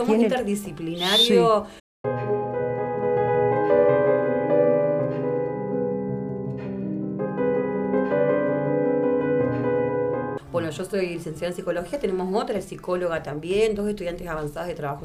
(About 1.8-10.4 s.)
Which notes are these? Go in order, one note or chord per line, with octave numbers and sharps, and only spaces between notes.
B2 G#4 C5
G#3
G#4
B3
B4
B2
B3 G#4
G#3
B4
B2 G#4
B4
B2
D#3 G#4 C5
B3 B4 D5
C3 G#4 C5
C3 G#4 C5
B3 B4
D#3
B4 D5
B3
D#3
C3 G#4 C5
C4
B4
C4
G#4
G3
C4 B4
G3
C3
C3
C3
G3
D#3
C4
C3 G#4 C5
C4 B4
C4 G#4
G3
C4 G#4 C5
D3 B4 D5
C4 G#4 C5
D3 G#4
D3 B4
C4 B4
C4 B4
D3 B4
B2 G#4 C5
B3
B4
B3
B4
B3
B3 G#4 C5